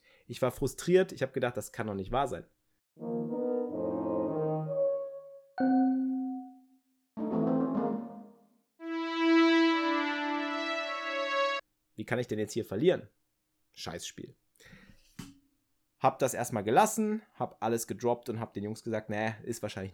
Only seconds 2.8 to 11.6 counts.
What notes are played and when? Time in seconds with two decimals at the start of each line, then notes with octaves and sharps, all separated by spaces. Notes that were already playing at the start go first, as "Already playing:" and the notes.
3.00 D#3 F3 A#3
3.29 B3 D4 D#4 A#4
3.72 F2 A2 C#4 D#4 C5
4.28 D#3
4.68 C#5
5.58 C4 F#5
7.17 A3 D4 D#4
7.31 E3 A3 C4 F#4
7.47 C4
7.61 C#4
7.75 G#3 A#3
8.79 E4
9.70 D4
10.30 E5
10.81 C#5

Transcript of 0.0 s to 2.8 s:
Ich war frustriert. Ich habe gedacht, das kann doch nicht wahr sein.